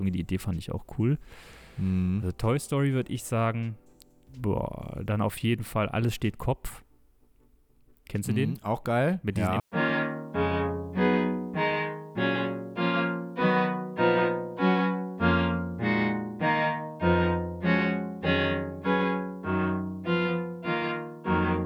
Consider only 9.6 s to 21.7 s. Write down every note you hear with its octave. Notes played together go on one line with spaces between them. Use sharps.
D#3 A#3 C#4 F4
F2 C#3 G#3
F#3 B3 D#4 G#4 B4
D#3 G#3 D#4
A#2 F#3 C#4 G#4
F3 A#3 C#4 F4
D#3 F#3 B3 F#4 B4
A#2 F3 B3 D#4
F#3 C#4 F#4 B4
F2 F3 A#3 C#4 F4
A#2 G#3 D#4 F#4
D#3 A#3 D#4
F2 F3 B3 D#4
F3 G#3 C#4 F#4
F2 D#3 F#3 C#4 G#4
F#3 C#4 G#4 B4
F#2 D#3 F#3
F3 B3 F4
D#3 A#3 F4
F2 D#3 F#3 A#3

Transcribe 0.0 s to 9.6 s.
Irgendwie die Idee fand ich auch cool. Mhm. Also Toy Story würde ich sagen, boah, dann auf jeden Fall Alles steht Kopf. Kennst du den? Mhm. Auch geil. Mit diesen ja.